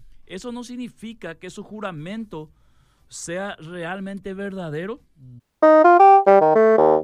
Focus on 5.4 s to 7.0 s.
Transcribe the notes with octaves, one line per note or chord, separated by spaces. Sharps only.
D#4
F4
G4
G3
D#3
A3
D#2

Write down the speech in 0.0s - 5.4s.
Eso no significa que su juramento sea realmente verdadero.